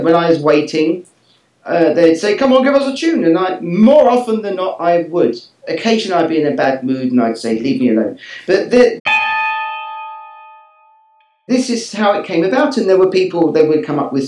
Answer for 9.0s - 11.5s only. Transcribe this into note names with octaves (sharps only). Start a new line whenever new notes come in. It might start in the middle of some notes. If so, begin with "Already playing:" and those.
D#5 G#5 A5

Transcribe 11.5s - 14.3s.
this is how it came about, and there were people that would come up with